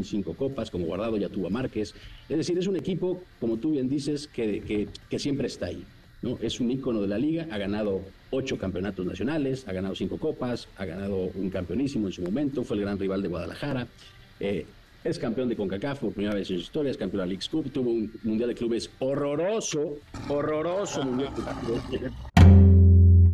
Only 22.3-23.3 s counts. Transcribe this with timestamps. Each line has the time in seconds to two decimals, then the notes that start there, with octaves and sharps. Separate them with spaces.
22.37 F2 G3